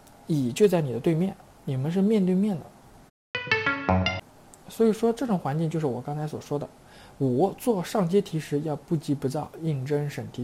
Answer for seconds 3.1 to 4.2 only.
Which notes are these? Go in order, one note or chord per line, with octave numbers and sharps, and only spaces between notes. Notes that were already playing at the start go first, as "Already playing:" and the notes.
B4
A4
C#4
F#2
F5